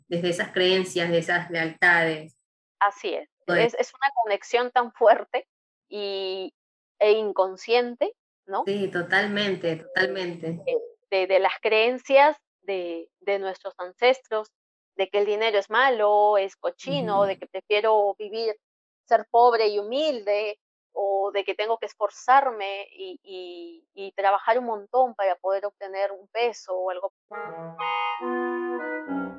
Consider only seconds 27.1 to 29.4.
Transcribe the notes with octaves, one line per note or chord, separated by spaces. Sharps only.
G#3 A3 G#4 A#4
E3
B4 G#5 A#5 C6 C#6 D#6
B3 F4
D#4 B4
C2 G2 F#3 C#4